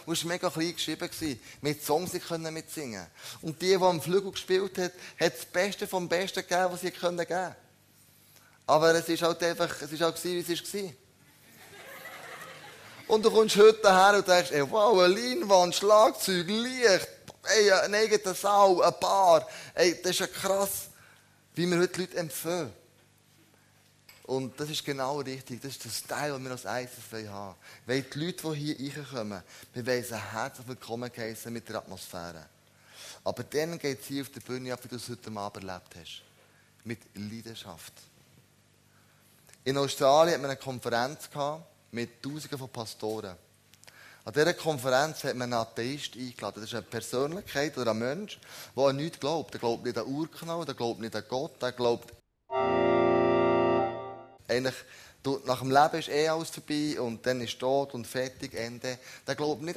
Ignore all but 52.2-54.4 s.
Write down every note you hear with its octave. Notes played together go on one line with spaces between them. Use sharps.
F2 A#2 G4 E5 F5 A#5